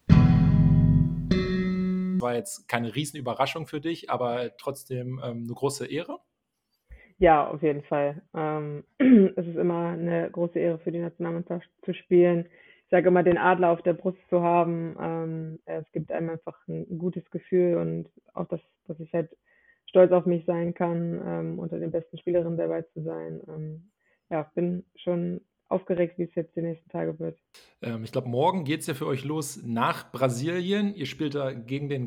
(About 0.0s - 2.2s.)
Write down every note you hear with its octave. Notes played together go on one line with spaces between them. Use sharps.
G1 B2 E3 G#3
F#3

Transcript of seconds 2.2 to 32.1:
war jetzt keine Riesenüberraschung für dich, aber trotzdem ähm, eine große Ehre. Ja, auf jeden Fall. Ähm, es ist immer eine große Ehre für die Nationalmannschaft zu spielen. Ich sage immer, den Adler auf der Brust zu haben. Ähm, es gibt einem einfach ein gutes Gefühl und auch, dass, dass ich halt stolz auf mich sein kann, ähm, unter den besten Spielerinnen dabei zu sein. Ähm, ja, bin schon aufgeregt, wie es jetzt die nächsten Tage wird. Ähm, ich glaube, morgen geht es ja für euch los nach Brasilien. Ihr spielt da gegen den